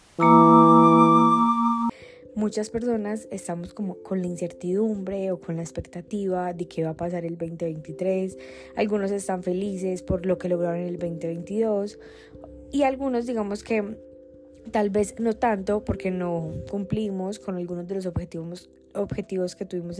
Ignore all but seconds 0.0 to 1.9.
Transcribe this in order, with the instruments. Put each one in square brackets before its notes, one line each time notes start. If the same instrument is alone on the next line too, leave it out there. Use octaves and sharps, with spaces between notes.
[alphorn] E3 [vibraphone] A#3 A#5 E6 [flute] D6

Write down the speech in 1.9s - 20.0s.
muchas personas estamos como con la incertidumbre o con la expectativa de qué va a pasar el 2023. Algunos están felices por lo que lograron en el 2022 y algunos digamos que tal vez no tanto porque no cumplimos con algunos de los objetivos, objetivos que tuvimos